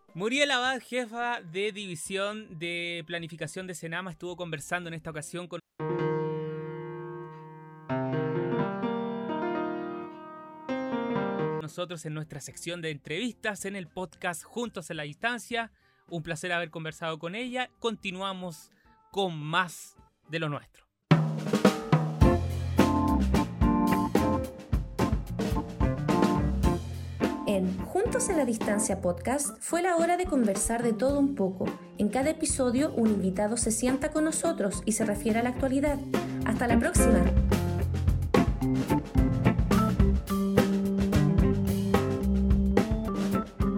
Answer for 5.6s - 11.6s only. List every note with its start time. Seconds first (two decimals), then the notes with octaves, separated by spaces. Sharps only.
5.80 D#3
5.89 F3
5.99 D#3
7.89 C3
8.13 D#3
8.35 F3
8.52 A#3
8.59 G3
8.83 A#3
9.29 D#4
9.42 F4
9.55 D#4
10.69 C4
10.92 A#3
11.10 A#3
11.16 G3
11.39 D#3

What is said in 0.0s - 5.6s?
Muriel Abad, jefa de división de planificación de Senama, estuvo conversando en esta ocasión con